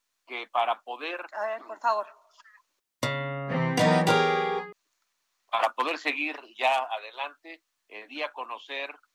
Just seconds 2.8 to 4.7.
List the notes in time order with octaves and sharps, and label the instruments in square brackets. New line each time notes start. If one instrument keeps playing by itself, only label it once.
[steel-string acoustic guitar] C#3
[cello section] C3 E3 C4
[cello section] E3 F#3 A#4 [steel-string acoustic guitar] B3 D#4 G4
[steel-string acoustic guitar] G4 A#4 C#5 [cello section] G#4